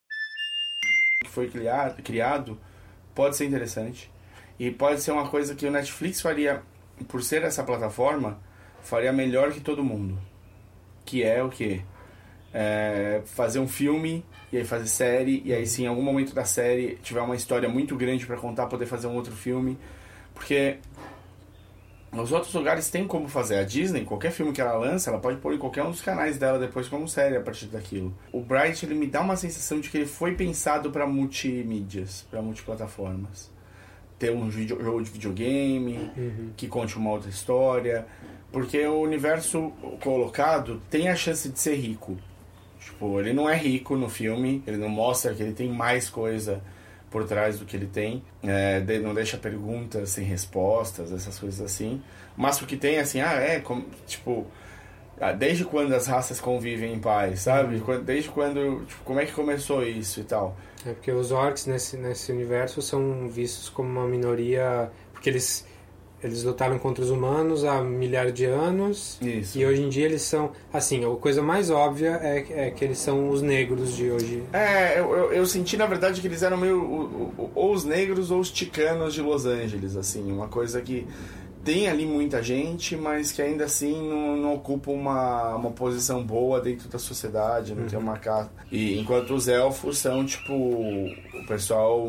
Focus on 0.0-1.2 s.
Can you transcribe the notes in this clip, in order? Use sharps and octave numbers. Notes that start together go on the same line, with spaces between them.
A6
F7
C7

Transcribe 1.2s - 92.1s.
que foi criado, criado, pode ser interessante. E pode ser uma coisa que o Netflix faria, por ser essa plataforma, faria melhor que todo mundo. Que é o quê? É, fazer um filme e aí fazer série e aí sim em algum momento da série tiver uma história muito grande pra contar poder fazer um outro filme porque os outros lugares têm como fazer. A Disney qualquer filme que ela lança ela pode pôr em qualquer um dos canais dela depois como série a partir daquilo. O Bright ele me dá uma sensação de que ele foi pensado para multimídias para multiplataformas. Ter um jogo de videogame que conte uma outra história. Porque o universo colocado tem a chance de ser rico. Tipo, ele não é rico no filme, ele não mostra que ele tem mais coisa por trás do que ele tem, é, não deixa perguntas sem respostas, essas coisas assim. Mas o que tem, assim, ah, é, como, tipo, ah, desde quando as raças convivem em paz, sabe? Quando- Desde quando, tipo, como é que começou isso e tal. É porque os orcs nesse, nesse universo são vistos como uma minoria. Porque eles, eles lutaram contra os humanos há milhares de anos. Isso. E hoje em dia eles são. Assim, a coisa mais óbvia é, é que eles são os negros de hoje. É, eu, eu, eu senti na verdade que eles eram meio o- o- ou os negros ou os ticanos de Los Angeles, assim, uma coisa que tem ali muita gente, mas que ainda assim não, não ocupa uma, uma posição boa dentro da sociedade, não tem uma casa. E enquanto os elfos são tipo o pessoal